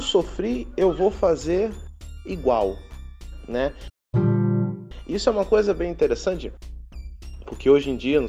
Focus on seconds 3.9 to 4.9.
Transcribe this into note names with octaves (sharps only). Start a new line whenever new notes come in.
A#2 D3 F3 G3